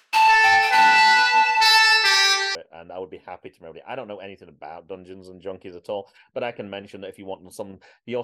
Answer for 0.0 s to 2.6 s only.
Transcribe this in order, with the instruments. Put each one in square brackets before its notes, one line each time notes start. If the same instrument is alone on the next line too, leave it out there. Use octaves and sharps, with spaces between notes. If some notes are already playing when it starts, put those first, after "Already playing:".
[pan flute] A5
[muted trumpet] A4
[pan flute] G5
G5
[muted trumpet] B4 [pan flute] A5
[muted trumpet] A4
G4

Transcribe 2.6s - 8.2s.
it, and I would be happy to it. I don't know anything about Dungeons and Junkies at all, but I can mention that if you want some your